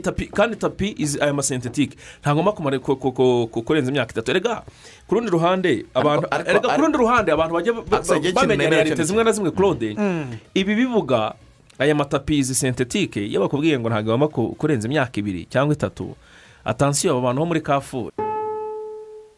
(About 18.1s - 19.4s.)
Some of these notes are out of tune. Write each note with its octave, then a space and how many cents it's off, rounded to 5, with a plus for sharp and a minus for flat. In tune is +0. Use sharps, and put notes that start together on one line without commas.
A4 -35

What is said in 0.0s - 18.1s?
tapi kandi tapi izi aya masentetike ntagomba kumara ku- ku- ku- ku- kurenza imyaka itatu. Erega ku rundi ruhande abantu erega ku rundi ruhande abantu bajya bamenya realite zimwe na zimwe claude. Mm. ibi bibuga aya matapi izi sentetike iyo bakubwiye ngo ku- kurenza imyaka ibiri cyangwa itatu atansiyo aba bantu bo muri kafu